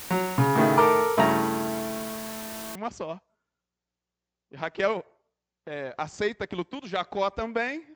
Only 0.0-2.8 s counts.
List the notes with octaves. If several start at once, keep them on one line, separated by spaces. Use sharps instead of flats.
F#3
C#3
A2 D#3 A3
A4 A#4 D6
G2 C#3 A3 E4 A#5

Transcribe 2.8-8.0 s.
uma só. E Raquel é, aceita aquilo tudo, Jacó também,